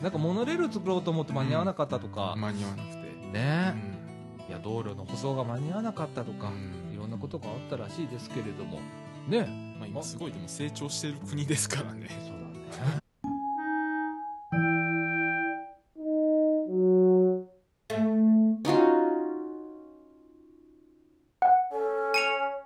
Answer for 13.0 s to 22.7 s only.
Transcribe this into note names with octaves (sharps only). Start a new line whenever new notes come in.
C#4 G#5
D#4
E3 E4 D5 G5
D#4
F#3
A3
C#4 D#4 F4 F#4
F#5
C#4 A4
G#5 C#7 F7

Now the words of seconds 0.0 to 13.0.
なんかモノレール作ろうと思って間に合わなかったとか、間に合わなくて、ね。う、ん。いや、道路の舗装が間に合わなかったとか、うなことがあったらしいですけれども、ね。まあ、今すごいでも成長してる国ですからね、そうだね。